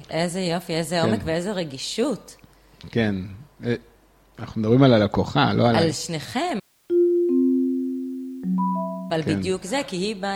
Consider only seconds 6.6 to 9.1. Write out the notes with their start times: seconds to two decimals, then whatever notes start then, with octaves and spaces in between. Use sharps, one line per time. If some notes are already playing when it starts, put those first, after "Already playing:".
6.90 F4
7.29 C4
8.44 F#3
8.58 B5
8.75 E5